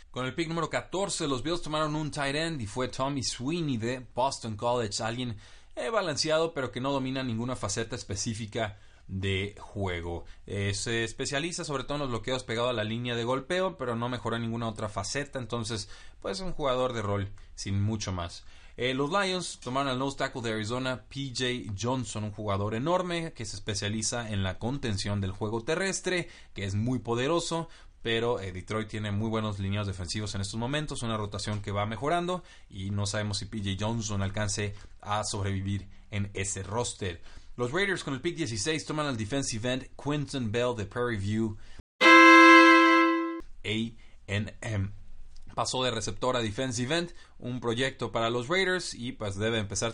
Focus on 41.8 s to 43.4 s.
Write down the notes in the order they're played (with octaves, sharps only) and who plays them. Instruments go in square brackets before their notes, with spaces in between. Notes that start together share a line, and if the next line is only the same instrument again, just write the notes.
[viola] E4 C5